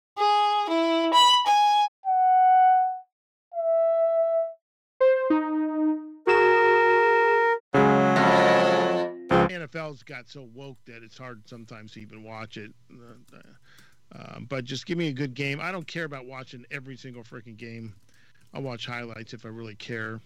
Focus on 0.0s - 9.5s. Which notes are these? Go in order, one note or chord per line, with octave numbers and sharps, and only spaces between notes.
G#4
E4
B5
G#5
F#5
E5
C5
D#4
F#4 G#4 A#4 E7
C#3 F#3 G#3
F2
C#2 F3 G#3 C4